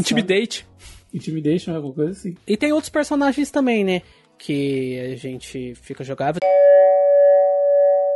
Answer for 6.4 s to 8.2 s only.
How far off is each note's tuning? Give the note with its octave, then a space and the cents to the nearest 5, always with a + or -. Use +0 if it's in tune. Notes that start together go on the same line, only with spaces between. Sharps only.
C#5 +45 F#5 +15